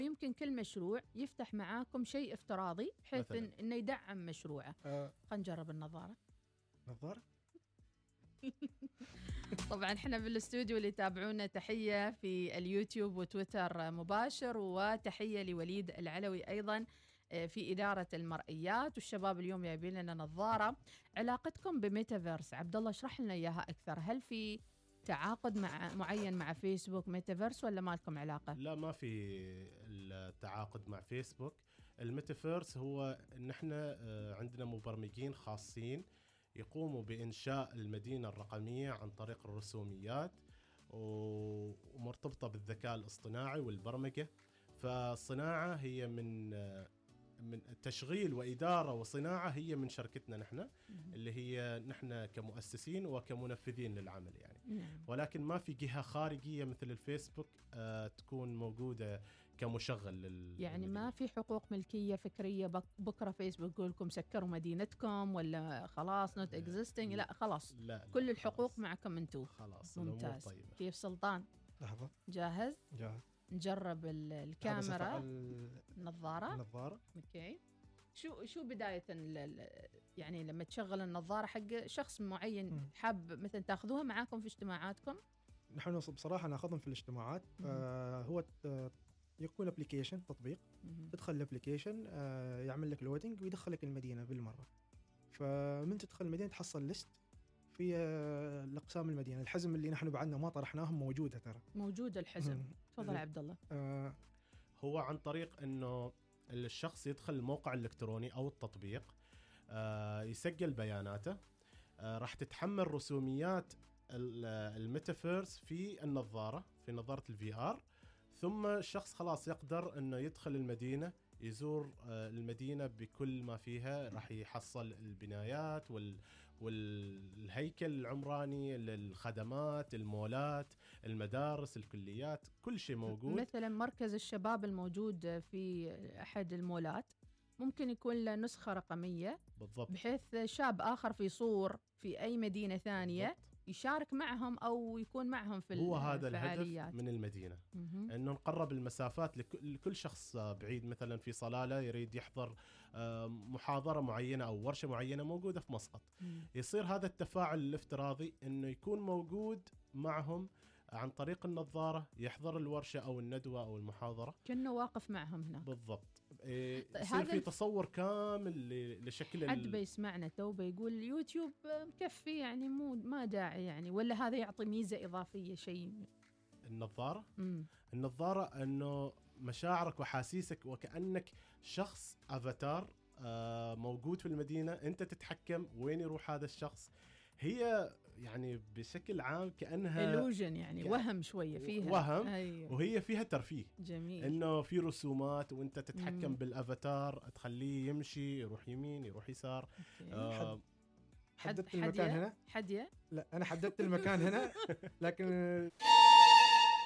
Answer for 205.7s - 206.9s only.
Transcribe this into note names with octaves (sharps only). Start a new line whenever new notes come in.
A5 A#5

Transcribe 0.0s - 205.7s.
يمكن كل مشروع يفتح معاكم شيء افتراضي بحيث. إن إنه يدعم مشروعه. آه، خلينا نجرب النظارة. نظارة؟ طبعا إحنا بالاستوديو اللي يتابعونا تحية في اليوتيوب وتويتر مباشر وتحية لوليد العلوي أيضا آه، في إدارة المرئيات. والشباب اليوم جايبين لنا نظارة علاقتكم بميتافيرس. عبد الله اشرح لنا إياها أكثر. هل في تعاقد مع معين مع فيسبوك ميتافيرس ولا ما لكم علاقة؟ لا ما في التعاقد مع فيسبوك. الميتافيرس هو إن إحنا آه، عندنا مبرمجين خاصين يقوموا بإنشاء المدينة الرقمية عن طريق الرسوميات و- ومرتبطة بالذكاء الاصطناعي والبرمجة. فالصناعة هي من من تشغيل وإدارة وصناعة هي من شركتنا نحن اللي هي نحن كمؤسسين وكمنفذين للعمل يعني. نعم. ولكن ما في جهة خارجية مثل الفيسبوك آه تكون موجودة كمشغل لل يعني ما في حقوق ملكية فكرية بك بكرة فيسبوك يقول لكم سكروا مدينتكم ولا خلاص not existing لا خلاص. لا, لا كل الحقوق خلاص. معكم أنتم خلاص ممتاز. طيبة. كيف سلطان؟ لحظة. جاهز؟ جاهز. نجرب الكاميرا. النظاره النظارة. okay. شو شو بداية ال- ال- يعني لما تشغل النظارة حق شخص معين. حاب مثلا تاخذوها معاكم في اجتماعاتكم؟ نحن بصراحة ناخذهم في الاجتماعات. آه هو يكون application تطبيق. تدخل ال application آه يعمل لك loading ويدخلك المدينة بالمرة. فمن تدخل المدينة تحصل list في آه، الاقسام المدينة. الحزم اللي نحن بعدنا ما طرحناهم موجودة ترى. موجود الحزم. تفضل يا عبد الله آه هو عن طريق إنه الشخص يدخل الموقع الإلكتروني أو التطبيق آه يسجل بياناته آه راح تتحمل رسوميات ال- الميتافيرس في النظارة في نظارة ال VR ثم الشخص خلاص يقدر إنه يدخل المدينة يزور آه، المدينة بكل ما فيها راح يحصل البنايات وال والهيكل العمراني للخدمات المولات المدارس الكليات كل شيء موجود. مثلا مركز الشباب الموجود في أحد المولات ممكن يكون له نسخة رقمية بالضبط. بحيث شاب آخر في صور في أي مدينة ثانية. بالضبط. يشارك معهم أو يكون معهم في هو هذا الهدف من المدينة. مهم. إنه نقرب المسافات لك- لكل شخص بعيد مثلا في صلالة يريد يحضر آه، محاضرة معينة أو ورشة معينة موجودة في مسقط مم. يصير هذا التفاعل الافتراضي إنه يكون موجود معهم عن طريق النظارة يحضر الورشة أو الندوة أو المحاضرة. كأنه واقف معهم هناك. بالضبط. يصير هذا في الف- تصور كامل لشكل حد بيسمعنا تو بيقول يوتيوب مكفي يعني مو ما داعي يعني ولا هذا يعطي ميزة إضافية شيء؟ النظارة؟ مم. النظارة إنه مشاعرك وحاسيسك وكأنك شخص أفاتار آه، موجود في المدينة أنت تتحكم وين يروح هذا الشخص. هي يعني بشكل عام كأنها illusion يعني ك- وهم شوية فيها. وهم أيوه. وهي فيها ترفيه. جميل. إنه في رسومات وأنت تتحكم مم. بالأفاتار تخليه يمشي يروح يمين يروح يسار. أوكي. آه حددت حد- المكان حدية؟ هنا؟ حدية؟ لا أنا حددت المكان هنا لكن